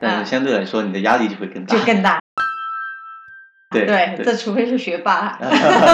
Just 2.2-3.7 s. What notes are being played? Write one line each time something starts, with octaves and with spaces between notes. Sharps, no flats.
E6 G6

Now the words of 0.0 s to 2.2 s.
但是相对来说，你的压力就会更大，就更大。